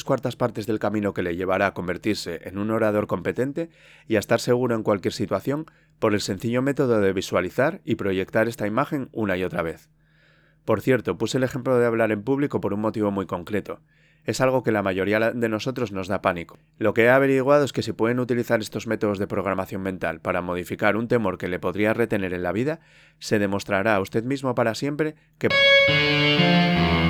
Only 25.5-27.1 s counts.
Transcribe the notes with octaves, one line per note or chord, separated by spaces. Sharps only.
C#5
D3
F3
E2